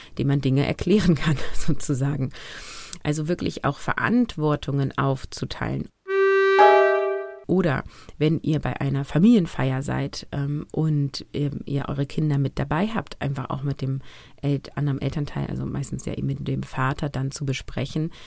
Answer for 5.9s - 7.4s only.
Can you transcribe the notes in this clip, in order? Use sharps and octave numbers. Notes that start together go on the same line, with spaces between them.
G4
G#4 D#5 E5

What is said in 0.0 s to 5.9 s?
denen man Dinge erklären kann, sozusagen. Also wirklich auch Verantwortungen aufzuteilen.